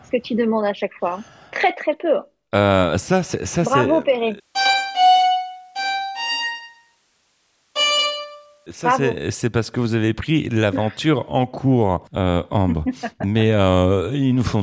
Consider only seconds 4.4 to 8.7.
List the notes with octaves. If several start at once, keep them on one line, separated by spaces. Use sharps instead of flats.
G5
F#5
G5
A#5
D5